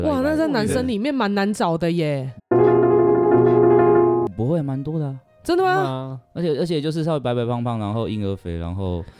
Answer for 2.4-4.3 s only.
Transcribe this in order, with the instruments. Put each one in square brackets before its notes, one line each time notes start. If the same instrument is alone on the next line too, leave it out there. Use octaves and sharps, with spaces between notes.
[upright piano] B2 F4
G#4
F4
G#4
F4
G#4
F4
G#4
F4
G#4
B2 F4
G#4
F4
G#4
F4
G#4
F4
G#4
F4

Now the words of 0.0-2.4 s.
哇，那在男生里面蛮难找的耶。